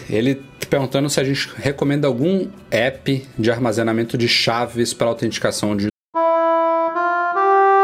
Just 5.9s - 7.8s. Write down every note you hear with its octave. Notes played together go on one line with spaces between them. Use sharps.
E4
F4
G4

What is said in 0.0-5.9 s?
Ele perguntando se a gente recomenda algum app de armazenamento de chaves para autenticação de,